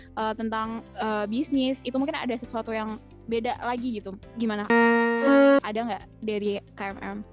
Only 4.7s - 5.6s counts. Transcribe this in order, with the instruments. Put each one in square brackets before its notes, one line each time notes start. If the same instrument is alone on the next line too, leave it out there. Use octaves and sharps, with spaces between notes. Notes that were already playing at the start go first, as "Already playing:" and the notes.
Already playing: [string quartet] A#3 A#4
C#4 C#5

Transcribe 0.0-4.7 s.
eh, tentang eh, bisnis itu mungkin ada sesuatu yang beda lagi gitu. Gimana?